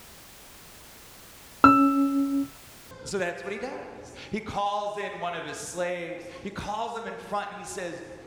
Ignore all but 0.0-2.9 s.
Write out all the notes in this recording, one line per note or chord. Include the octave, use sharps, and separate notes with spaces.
C#4 E6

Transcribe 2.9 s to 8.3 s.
So that's what he does. He calls in one of his slaves, he calls him in front, and he says,